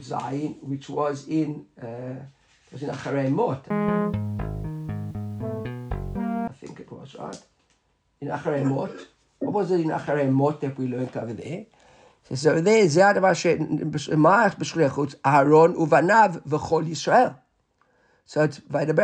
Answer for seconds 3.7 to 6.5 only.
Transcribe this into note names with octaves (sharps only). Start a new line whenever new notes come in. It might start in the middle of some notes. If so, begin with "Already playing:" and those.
Already playing: E3 G#3
F3
G#2
G#1
D#3
G#2
G#2
B2 A3
B2
F#1
G3 A#3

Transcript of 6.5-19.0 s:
I think it was right. In Acharei Mot, what was it in Acharei Mot that we learned over there? So there, זה הדבר שמה בשליחות, אהרון ובניו וכל ישראל. So וידבר